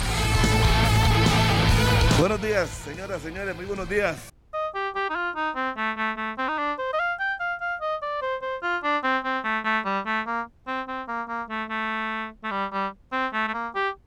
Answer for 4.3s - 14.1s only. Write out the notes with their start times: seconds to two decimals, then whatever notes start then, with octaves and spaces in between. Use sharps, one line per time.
4.53 D#5
4.75 G4
4.95 G4
5.10 D#4
5.15 F4
5.36 D#4
5.56 C4
5.77 A3
5.97 A3
6.17 A3
6.38 C4
6.48 D#4
6.58 D4
6.78 C5
6.93 D#5
6.99 F5
7.19 G5
7.40 F5
7.61 F5
7.81 D#5
8.02 D5
8.21 C5
8.42 C5
8.62 F4
8.83 D4
9.03 C4
9.24 C4
9.44 A3
9.65 A3
9.85 G3
10.06 A3
10.27 A#3
10.67 C4
10.88 C4
11.08 A#3
11.28 A#3
11.49 A3
11.70 A3
12.43 A3
12.51 G3
12.72 G3
13.12 C4
13.33 A3
13.47 A3
13.54 A#3
13.75 G4